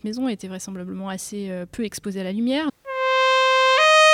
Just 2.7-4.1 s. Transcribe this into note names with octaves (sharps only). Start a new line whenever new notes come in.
C5
D#5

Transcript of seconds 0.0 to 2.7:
maison étaient vraisemblablement assez euh, peu exposées à la lumière.